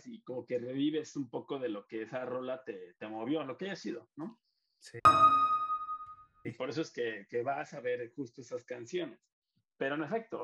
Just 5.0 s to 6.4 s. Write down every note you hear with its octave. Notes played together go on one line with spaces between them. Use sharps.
D#6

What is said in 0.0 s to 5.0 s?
y como que revives un poco de lo que esa rola te, te movió, lo que haya sido, ¿no? Sí.